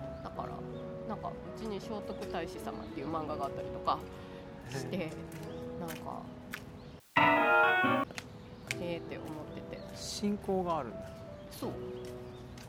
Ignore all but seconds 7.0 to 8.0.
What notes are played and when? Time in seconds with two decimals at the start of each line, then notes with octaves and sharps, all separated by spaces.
7.17 B3 D4 E5 A#5 B5
7.36 F4 A#4 D#5 G#5
7.63 F#4
7.84 C4 C#4 D#4 C#5 D5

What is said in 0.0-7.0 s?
だからなんかうちに聖徳太子様っていう漫画があったりとかしてなんか